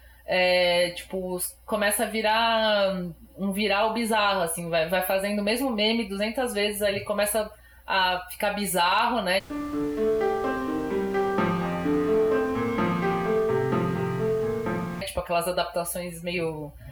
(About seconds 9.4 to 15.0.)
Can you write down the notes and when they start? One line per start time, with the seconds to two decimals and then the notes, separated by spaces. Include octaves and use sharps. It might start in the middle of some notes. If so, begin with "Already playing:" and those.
9.50 D4
9.73 D3
9.97 A3
10.21 G4
10.44 C4
10.67 D#3
10.90 G3
11.14 G4
11.38 F3
11.61 F2
11.85 D3
12.08 A3
12.31 C4
12.55 A#2
12.78 F3
13.02 G4
13.25 A3
13.49 C3
13.72 F3
13.96 C3
14.19 A3
14.43 A#2
14.66 F3